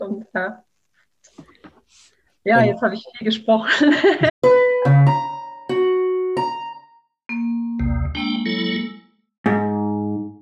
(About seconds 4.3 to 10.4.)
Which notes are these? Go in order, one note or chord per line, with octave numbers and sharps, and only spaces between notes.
B4
C#3
A#5
F#4
A#5
A#3
A#1 D#2 C3
G#3 A#3 D4 G5 E6
F#3 E4 A4
G#2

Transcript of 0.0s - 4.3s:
Und ja. Ja, jetzt habe ich viel gesprochen.